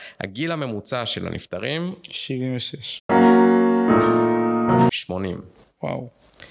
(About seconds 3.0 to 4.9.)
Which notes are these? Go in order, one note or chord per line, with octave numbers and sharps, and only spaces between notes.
F#3 A#3 C#4 F#4
A#2 A3 D#4
C3 F#3 A#3